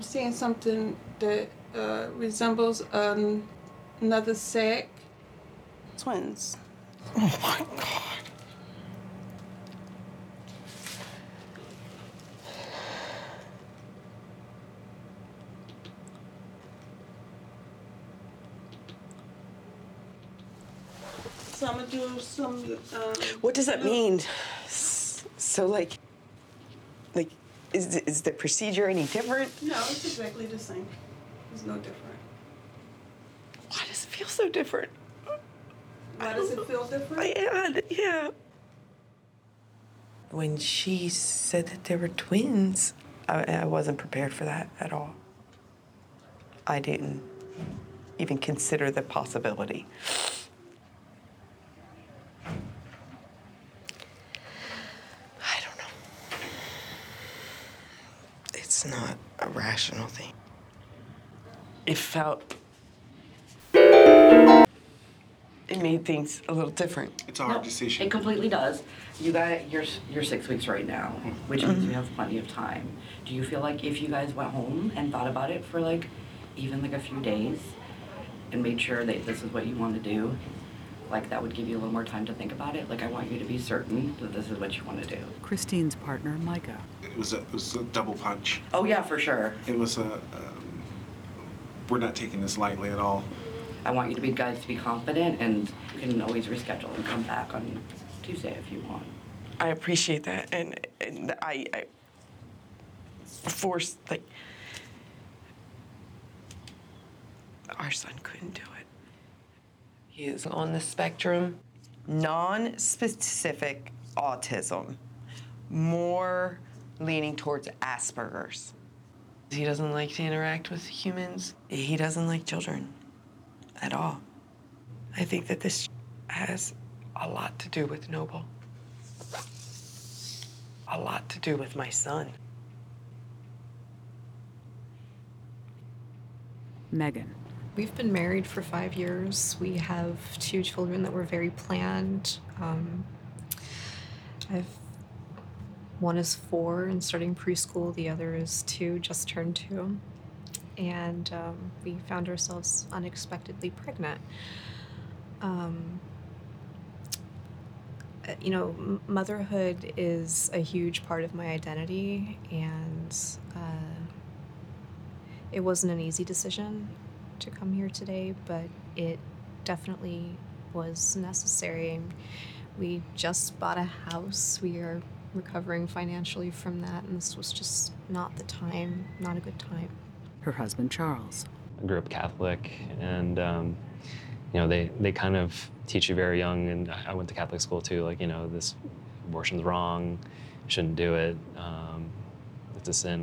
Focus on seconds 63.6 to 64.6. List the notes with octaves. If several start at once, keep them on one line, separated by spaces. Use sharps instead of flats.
F4 F#4 G#4 B4 C5 D5
A4 E5 G5 D7
D#4 F#4 A4 E5
A#3 D#4 E4 A#4 B4
E5 F5 G5 A#5 C6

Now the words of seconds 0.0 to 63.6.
seeing something that uh, resembles um, another sac. Twins. Oh my God. So I'm gonna do some. Um, what does that uh, mean? So like, like, is the, is the procedure any different? No, it's exactly the same. It's no different. Why does it feel so different? Why does it feel different? Yeah, yeah. When she said that they were twins, I, I wasn't prepared for that at all. I didn't even consider the possibility. I don't know. It's not a rational thing. It felt.